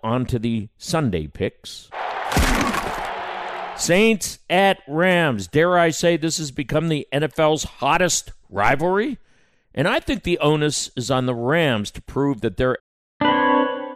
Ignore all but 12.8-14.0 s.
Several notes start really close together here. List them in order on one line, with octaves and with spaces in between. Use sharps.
D4 B4 C4 C#5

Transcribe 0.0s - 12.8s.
on to the Sunday picks. Saints at Rams. Dare I say this has become the NFL's hottest rivalry? And I think the onus is on the Rams to prove that their